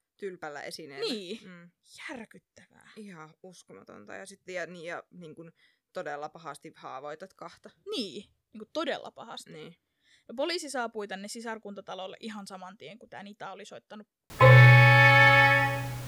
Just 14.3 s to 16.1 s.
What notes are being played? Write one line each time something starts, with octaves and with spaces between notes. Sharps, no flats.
B2 C#4 A4 C5